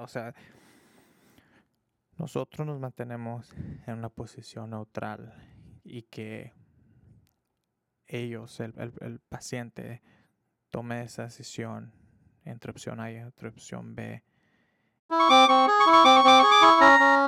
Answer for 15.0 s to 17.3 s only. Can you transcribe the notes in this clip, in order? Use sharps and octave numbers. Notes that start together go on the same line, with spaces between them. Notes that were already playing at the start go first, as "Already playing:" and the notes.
E4
C#6
C4 D6
C4 C#6
G#4
C#6
E4
C#6
C4 D6
C#6
C4 D6
G#4 C#6
D6
E4 C#6
C#4 A#5
C#4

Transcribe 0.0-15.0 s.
O sea, nosotros nos mantenemos en una posición neutral y que ellos, el, paciente, tome esa decisión entre opción A y entre opción B